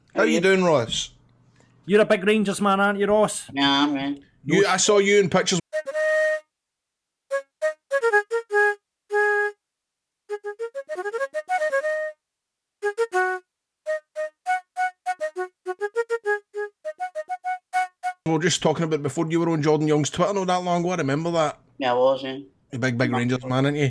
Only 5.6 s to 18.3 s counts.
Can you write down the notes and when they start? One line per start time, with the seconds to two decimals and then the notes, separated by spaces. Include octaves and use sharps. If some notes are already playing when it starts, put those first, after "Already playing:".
5.73 D#5
5.87 C#5
5.93 D#5
7.31 C#5
7.62 D#5
7.91 C#5
8.02 A#4
8.12 G#4
8.31 A#4
8.51 G#4
9.11 G#4
10.29 G#4
10.44 G#4
10.59 A#4
10.75 C#5
10.89 D#5
10.96 F#4
11.04 G#4
11.13 A#4
11.19 C#5
11.34 D#5
11.49 F#5
11.59 D#5
11.71 C#5
11.82 D#5
12.83 G#4
12.98 A#4
13.13 F#4
13.87 D#5
14.16 D#5
14.47 F#5
14.77 F#5
15.06 F#5
15.20 D#5
15.36 F#4
15.66 F#4
15.80 G#4
15.95 A#4
16.10 A#4
16.25 G#4
16.54 G#4
16.85 D#5
17.00 F#5
17.15 D#5
17.29 F#5
17.44 F#5
17.74 F#5
18.03 F#5